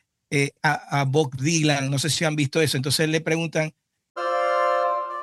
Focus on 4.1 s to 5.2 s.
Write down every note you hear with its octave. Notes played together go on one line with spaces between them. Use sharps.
F4 C5 D5 C6 E6 F6
D5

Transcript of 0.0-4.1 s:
eh, a, a Bob Dylan, no sé si han visto eso. Entonces le preguntan,